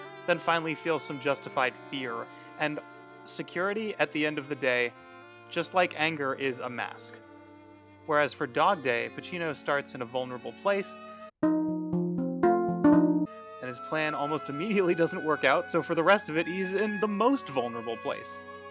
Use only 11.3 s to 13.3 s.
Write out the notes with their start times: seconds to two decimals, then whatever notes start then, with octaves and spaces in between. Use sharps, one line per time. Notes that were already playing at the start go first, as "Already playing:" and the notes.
11.43 F3 D#4
11.69 F3
11.93 F3
12.18 C4
12.43 A3 F4
12.69 F3
12.84 D4
12.92 F3 D#4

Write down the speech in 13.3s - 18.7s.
and his plan almost immediately doesn't work out, so for the rest of it, he's in the most vulnerable place.